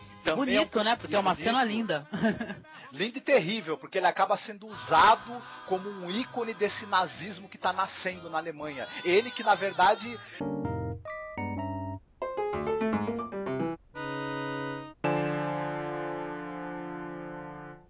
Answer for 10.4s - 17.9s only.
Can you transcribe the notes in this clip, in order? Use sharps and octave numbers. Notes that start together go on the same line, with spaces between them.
D3 G3 A#3 C#4 D4 A#4
F2 A2 C3 D#4 A#4 F5
D#5 D6 B6
G2 G#3 B3 D5 A#5 C#7
G2 C#4 E5 A#5
C5
G#4
D2
A4
A3
G#2
A#3
D6
G3
C3
E3
C#3 D#4 B4
D3 F3 C5 D5 G#5 E7